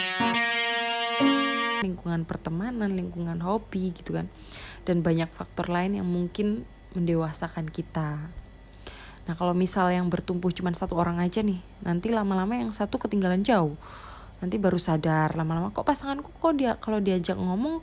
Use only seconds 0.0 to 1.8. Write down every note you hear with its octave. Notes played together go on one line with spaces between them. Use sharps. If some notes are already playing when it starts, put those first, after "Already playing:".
Already playing: F#3
A#3
A#3
C#4